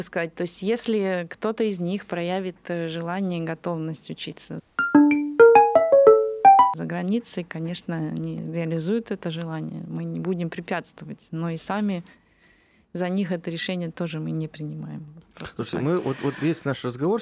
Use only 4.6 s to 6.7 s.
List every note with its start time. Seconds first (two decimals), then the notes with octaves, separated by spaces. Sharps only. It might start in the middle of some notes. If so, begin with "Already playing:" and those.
4.79 F6
4.95 D4
5.11 D7
5.40 A#4
5.55 G#5
5.75 E5
5.92 C#5
6.07 A4
6.45 G5
6.59 B5